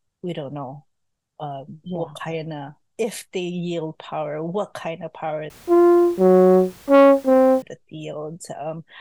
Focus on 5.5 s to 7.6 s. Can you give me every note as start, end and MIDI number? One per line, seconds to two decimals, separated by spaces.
5.69 6.11 65
6.18 6.64 54
6.90 7.12 61
7.26 7.55 60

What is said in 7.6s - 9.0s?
that they yield um